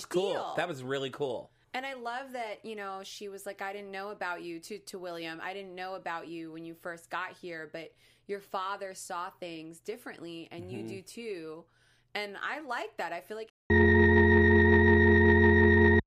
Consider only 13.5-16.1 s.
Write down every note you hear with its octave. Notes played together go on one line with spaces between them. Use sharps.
F2 A3 F4 G#4 A#5 A#6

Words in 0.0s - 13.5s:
cool. deal. That was really cool. And I love that, you know, she was like, I didn't know about you to, to William. I didn't know about you when you first got here, but your father saw things differently and you do too. And I like that. I feel like